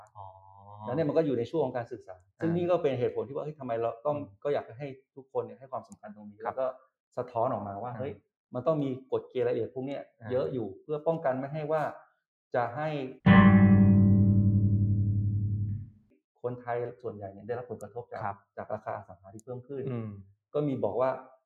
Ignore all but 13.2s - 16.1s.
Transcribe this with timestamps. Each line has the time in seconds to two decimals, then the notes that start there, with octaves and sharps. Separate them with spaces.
13.26 F#1 G#2 F#3 G3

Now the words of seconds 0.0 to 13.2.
อ๋อแล้วเนี่ยมันก็อยู่ในช่วงของการศึกษา ซึ่งอ่านี่นี่ก็เป็นเหตุผลที่ว่าเฮ้ยทำไมเราต้องอืมก็อยากให้ทุกคนเนี่ยให้ความสำคัญตรงนี้ครัแล้บวก็สะท้อนออกมาว่าอ่าเฮ้ยมันต้องมีกฎเกณฑ์รายละเอียดพวกเนี้ยอ่าเยอะอยู่เพื่อป้องกันไม่ให้ว่าจะให้